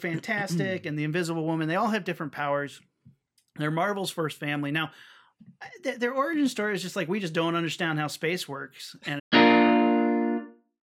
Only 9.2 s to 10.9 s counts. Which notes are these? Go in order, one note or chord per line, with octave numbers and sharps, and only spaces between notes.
A#3 D4 F4 A#4